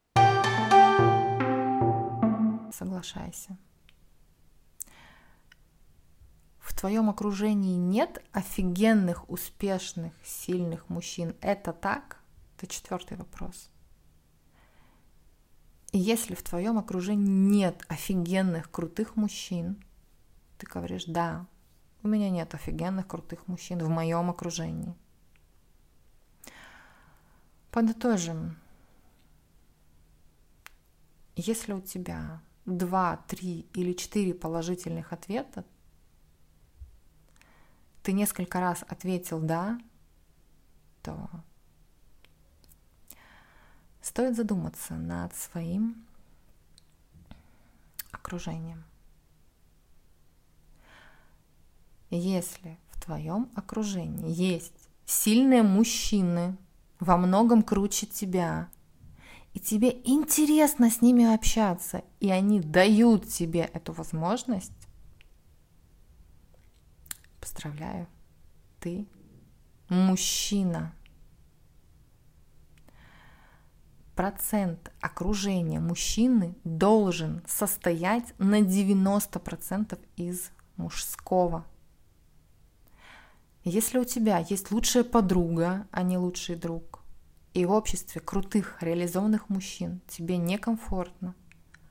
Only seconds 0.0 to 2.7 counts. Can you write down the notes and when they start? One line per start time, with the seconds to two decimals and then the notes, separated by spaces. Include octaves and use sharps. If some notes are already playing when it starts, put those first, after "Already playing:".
0.16 A#2 G4 G5
0.44 A4 A5
0.58 A3
0.71 G4 G5
0.99 A#2
1.40 C4
1.81 A#2
2.23 A3